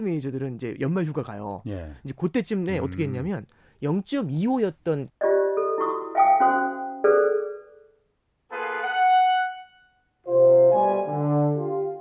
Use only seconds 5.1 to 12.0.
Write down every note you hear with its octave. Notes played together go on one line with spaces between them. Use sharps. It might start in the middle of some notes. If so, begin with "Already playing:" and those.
F4 G4 C5 D5 D#5
A4
E4 F#4 C#6 D#6
E5 F5 G5 G#5 D#6
C#4 F#4 C5 D#6
G#4 A4 B4 C5 D5
A#3 B3 F4 G#4 A4 B4
F#5
C3 F4 C5
B2 G3 A3 C5 D5 G#5
D3
F4 G4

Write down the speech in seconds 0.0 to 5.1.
매니저들은 이제 연말 휴가 가요. 예. 이제 그때쯤에 음. 어떻게 했냐면, 0.25였던